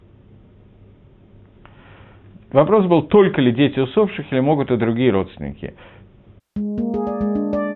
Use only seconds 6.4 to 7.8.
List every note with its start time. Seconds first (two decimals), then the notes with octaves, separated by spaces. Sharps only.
6.56 G#3
6.78 A#3
6.94 G#4
7.07 D5
7.21 G#3
7.35 D4
7.53 D5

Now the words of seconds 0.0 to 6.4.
Вопрос был, только ли дети усопших или могут и другие родственники.